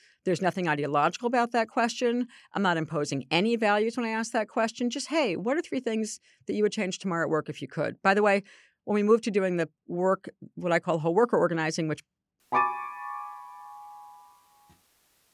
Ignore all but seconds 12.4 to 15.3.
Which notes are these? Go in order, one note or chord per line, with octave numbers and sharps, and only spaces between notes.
G#5 B5 C#6 D6 A6 D#7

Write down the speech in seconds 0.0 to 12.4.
There's nothing ideological about that question. I'm not imposing any values when I ask that question. Just, hey, what are three things that you would change tomorrow at work if you could? By the way, when we move to doing the work, what I call whole worker organizing, which